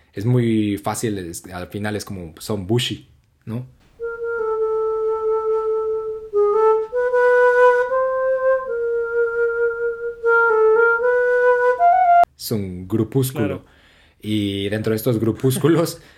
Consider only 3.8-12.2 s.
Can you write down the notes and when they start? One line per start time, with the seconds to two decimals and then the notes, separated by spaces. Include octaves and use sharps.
4.00 A#4
4.19 A#4
4.39 A4
4.58 A4
6.33 G#4
6.53 A4
6.93 B4
7.12 B4
7.90 C5
8.67 A#4
10.23 A#4
10.50 A4
10.76 A#4
11.01 B4
11.79 F5
11.92 F#5
12.05 F5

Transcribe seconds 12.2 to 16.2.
Es un grupúsculo. Claro. Y dentro de estos grupúsculos,